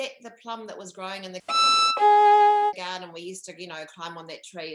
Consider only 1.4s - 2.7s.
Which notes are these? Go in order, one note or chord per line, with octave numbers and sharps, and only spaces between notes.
E6
G#4